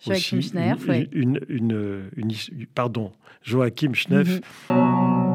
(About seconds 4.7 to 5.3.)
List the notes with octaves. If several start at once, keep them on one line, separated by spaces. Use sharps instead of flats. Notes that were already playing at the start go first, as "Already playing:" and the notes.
Already playing: C2 B2 F#3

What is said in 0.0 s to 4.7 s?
Joachim Schneff, une, une, pardon, Joachim Schneff, mhm.